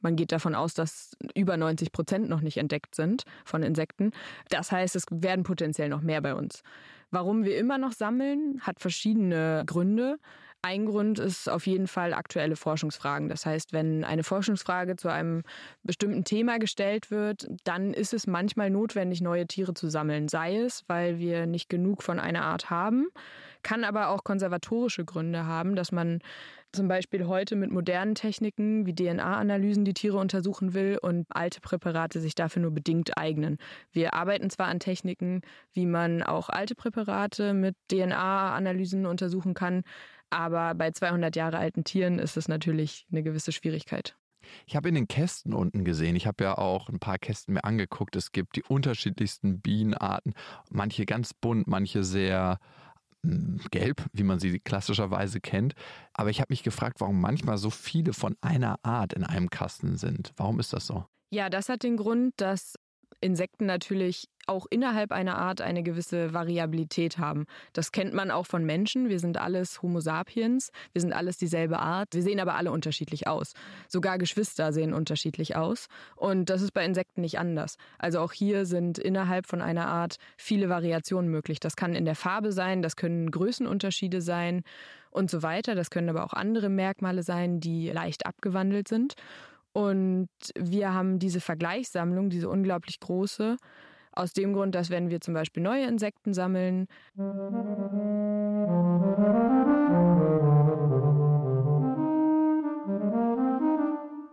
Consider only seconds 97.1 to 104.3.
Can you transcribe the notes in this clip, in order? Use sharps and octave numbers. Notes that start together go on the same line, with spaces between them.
G3
G3
A#3
G#3
G3
G#3
F3
F3
G3
G#3
A#3
C4
D4
F3
D#3
D3
D#3
D3
C3
D3
D3
C3
D3
C4
D#4
D4
G3
G#3
A#3
C4
D#4
D4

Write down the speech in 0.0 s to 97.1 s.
Man geht davon aus, dass über 90 Prozent noch nicht entdeckt sind von Insekten. Das heißt, es werden potenziell noch mehr bei uns. Warum wir immer noch sammeln, hat verschiedene Gründe. Ein Grund ist auf jeden Fall aktuelle Forschungsfragen. Das heißt, wenn eine Forschungsfrage zu einem bestimmten Thema gestellt wird, dann ist es manchmal notwendig, neue Tiere zu sammeln. Sei es, weil wir nicht genug von einer Art haben, kann aber auch konservatorische Gründe haben, dass man zum Beispiel heute mit modernen Techniken wie DNA-Analysen die Tiere untersuchen will und alte Präparate sich dafür nur bedingt eignen. Wir arbeiten zwar an Techniken, wie man auch alte Präparate mit DNA-Analysen untersuchen kann, aber bei 200 Jahre alten Tieren ist es natürlich eine gewisse Schwierigkeit. Ich habe in den Kästen unten gesehen, ich habe ja auch ein paar Kästen mir angeguckt, es gibt die unterschiedlichsten Bienenarten, manche ganz bunt, manche sehr hm, gelb, wie man sie klassischerweise kennt. Aber ich habe mich gefragt, warum manchmal so viele von einer Art in einem Kasten sind. Warum ist das so? Ja, das hat den Grund, dass Insekten natürlich auch innerhalb einer Art eine gewisse Variabilität haben. Das kennt man auch von Menschen. Wir sind alles Homo sapiens, wir sind alles dieselbe Art. Wir sehen aber alle unterschiedlich aus. Sogar Geschwister sehen unterschiedlich aus. Und das ist bei Insekten nicht anders. Also auch hier sind innerhalb von einer Art viele Variationen möglich. Das kann in der Farbe sein, das können Größenunterschiede sein und so weiter. Das können aber auch andere Merkmale sein, die leicht abgewandelt sind. Und wir haben diese Vergleichssammlung, diese unglaublich große, aus dem Grund, dass wenn wir zum Beispiel neue Insekten sammeln